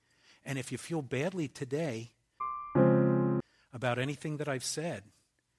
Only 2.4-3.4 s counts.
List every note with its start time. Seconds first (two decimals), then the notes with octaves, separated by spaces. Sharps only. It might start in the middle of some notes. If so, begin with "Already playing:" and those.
Already playing: C6 D6
2.75 C#3 F3 G#3 C4